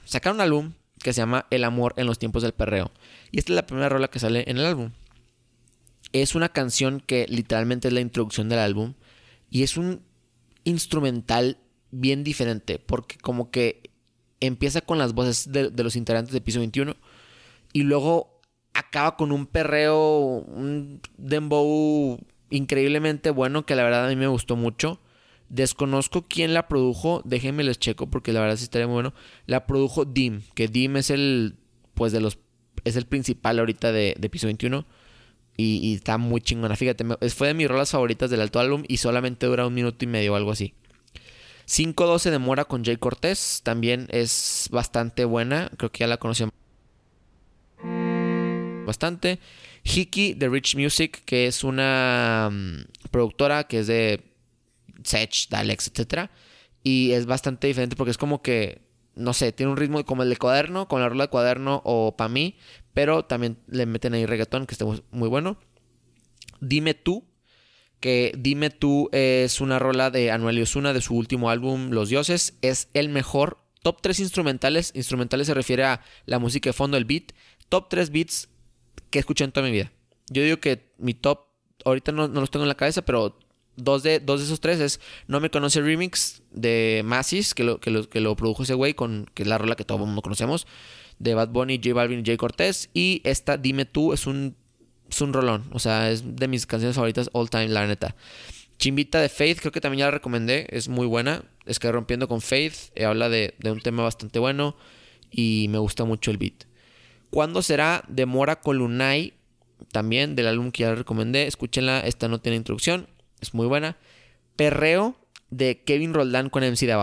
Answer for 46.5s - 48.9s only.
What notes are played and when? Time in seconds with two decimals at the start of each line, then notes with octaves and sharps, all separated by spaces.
47.81 F3 A#3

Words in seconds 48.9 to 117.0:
bastante. Hiki de Rich Music, que es una mm, productora que es de Sech, Dalex, etcétera y es bastante diferente porque es como que, no sé, tiene un ritmo como el de cuaderno, con la rola de cuaderno o pa' mí, pero también le meten ahí reggaetón que está muy bueno. Dime tú, que Dime tú es una rola de Anuel y Osuna de su último álbum Los Dioses. Es el mejor. Top 3 instrumentales. Instrumentales se refiere a la música de fondo, el beat. Top 3 beats que escuché en toda mi vida. Yo digo que mi top, ahorita no, los tengo en la cabeza, pero dos de, dos de esos tres es No Me Conoce Remix de Masis, que lo, que lo, que lo produjo ese güey, con, que es la rola que todo el mundo conocemos, de Bad Bunny, J Balvin y J Cortés. Y esta Dime Tú es un, es un rolón, o sea, es de mis canciones favoritas all time, la neta. Chimbita de Faith, creo que también ya la recomendé, es muy buena. Es que rompiendo con Faith, eh, habla de, de un tema bastante bueno y me gusta mucho el beat. ¿Cuándo será de Mora Colunay? También del álbum que ya recomendé. Escúchenla, esta no tiene introducción. Es muy buena. Perreo de Kevin Roldán con MC Davo.